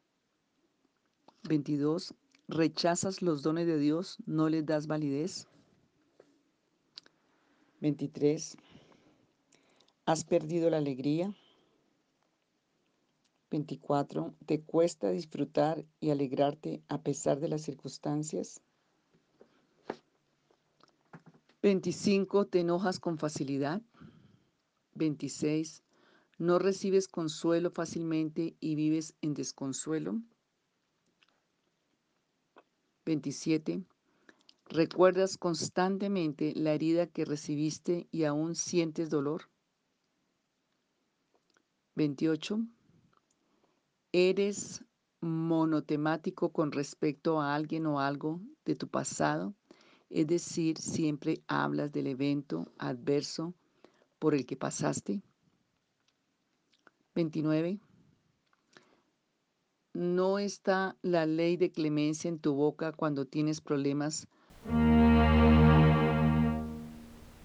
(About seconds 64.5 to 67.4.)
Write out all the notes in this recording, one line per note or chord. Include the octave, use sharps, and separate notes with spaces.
D#2 A#3